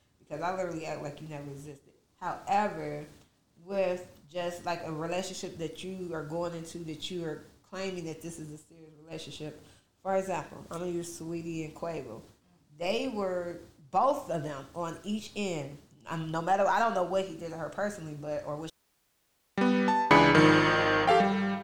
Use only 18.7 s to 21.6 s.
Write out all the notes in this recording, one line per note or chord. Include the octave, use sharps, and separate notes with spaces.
G3 B3
A5
C#2 E3 D4 G#4 B5 C#7
G#1 D#3 F3
G4 A4 F5 G5
G3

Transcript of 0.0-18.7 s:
Because I literally act like you never existed. However, with just like a relationship that you are going into that you are claiming that this is a serious relationship, for example, I'm gonna use Saweetie and Quavo. They were both of them on each end. Um, no matter I don't know what he did to her personally, but or what